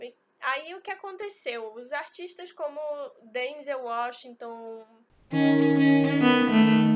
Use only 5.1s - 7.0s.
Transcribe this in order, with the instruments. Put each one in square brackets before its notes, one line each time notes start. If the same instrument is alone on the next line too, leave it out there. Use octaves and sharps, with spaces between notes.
[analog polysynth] D#3 [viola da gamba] C#4
[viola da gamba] C#4
B3
A3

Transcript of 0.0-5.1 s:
Aí o que aconteceu? Os artistas como Denzel Washington,